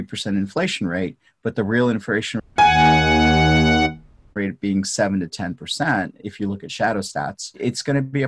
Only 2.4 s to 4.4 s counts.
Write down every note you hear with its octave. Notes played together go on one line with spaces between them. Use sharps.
D#2 F#5 G#5